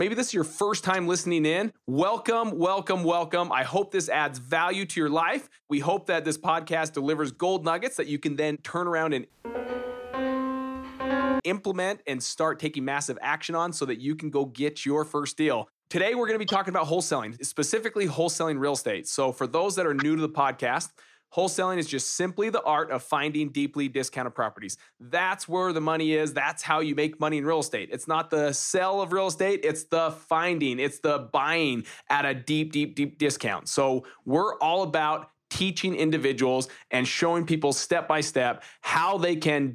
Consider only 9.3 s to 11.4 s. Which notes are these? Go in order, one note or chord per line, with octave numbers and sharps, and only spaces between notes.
A#3
B3
B3
C4
C4
C#4
C4